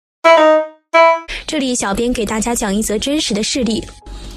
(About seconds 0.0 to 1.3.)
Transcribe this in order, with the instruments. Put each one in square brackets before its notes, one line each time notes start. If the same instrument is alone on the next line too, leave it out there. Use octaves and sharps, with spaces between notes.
[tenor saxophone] E4
D#4
E4